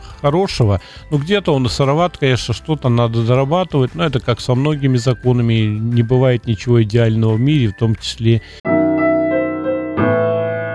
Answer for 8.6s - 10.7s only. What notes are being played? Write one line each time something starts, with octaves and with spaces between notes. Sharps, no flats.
F#2 D#3 E5
E5
C5
C5
A2 E3